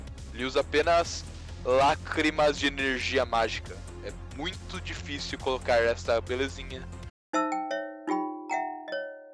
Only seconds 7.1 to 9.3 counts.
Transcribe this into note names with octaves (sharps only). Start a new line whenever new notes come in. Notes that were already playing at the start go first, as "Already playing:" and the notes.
D#4 C5 E5 A5 E6
G5
C#5 E5
D#4 F4 G4 G5 B5
E5 F#5 G5 A#5
C#5 D#5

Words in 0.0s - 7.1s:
Ele usa apenas lágrimas de energia mágica. É muito difícil colocar essa belezinha